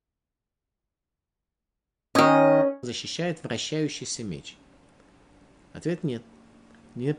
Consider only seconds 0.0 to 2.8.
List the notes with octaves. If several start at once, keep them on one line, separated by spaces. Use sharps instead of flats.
D#3 C#4 D#5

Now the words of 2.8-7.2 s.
защищает вращающийся меч. Ответ нет. Не,